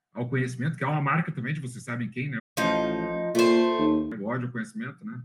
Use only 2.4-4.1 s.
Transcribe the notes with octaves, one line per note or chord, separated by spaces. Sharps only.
A1 F3 D#4
A#2 A3 C5
D#2